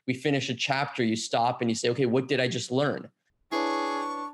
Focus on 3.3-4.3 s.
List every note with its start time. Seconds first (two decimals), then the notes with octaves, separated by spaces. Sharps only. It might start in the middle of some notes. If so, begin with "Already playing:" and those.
3.52 D4 E4 G#4 B4 C#5 C#6